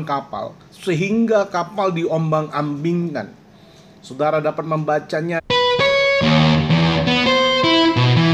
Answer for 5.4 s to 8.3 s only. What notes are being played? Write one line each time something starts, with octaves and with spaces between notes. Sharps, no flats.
B4
C#5
D#2
E2
B3
C5
E4
B2
E3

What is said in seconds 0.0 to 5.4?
kapal sehingga kapal diombang-ambingkan. Saudara dapat membacanya